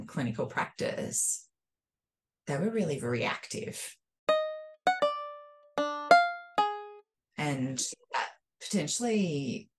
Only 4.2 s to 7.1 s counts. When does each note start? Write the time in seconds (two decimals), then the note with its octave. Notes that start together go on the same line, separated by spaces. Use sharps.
4.29 D#5
4.87 F#5
5.02 D5
5.78 D4
6.11 F5
6.58 G#4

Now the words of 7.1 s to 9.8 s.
And that potentially